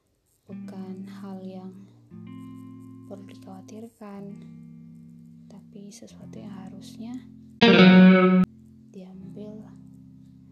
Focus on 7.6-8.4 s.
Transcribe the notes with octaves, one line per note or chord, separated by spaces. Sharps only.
A#3
G3
F3
F#3